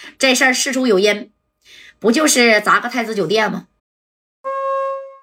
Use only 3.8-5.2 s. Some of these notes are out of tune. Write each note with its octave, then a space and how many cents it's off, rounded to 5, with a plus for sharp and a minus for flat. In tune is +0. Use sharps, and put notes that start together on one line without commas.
C#5 -40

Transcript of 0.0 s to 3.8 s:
这事儿事出有因，不就是砸个太子酒店吗？